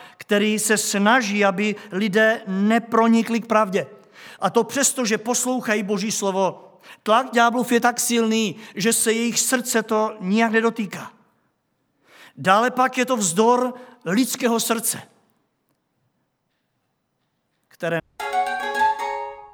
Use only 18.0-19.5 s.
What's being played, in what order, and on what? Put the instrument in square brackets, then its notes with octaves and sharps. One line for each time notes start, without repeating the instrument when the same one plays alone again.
[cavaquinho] G#4 F5
C#5
F#5
G5
G#4 C#5
G#5
A5
G#4 C#5 A#5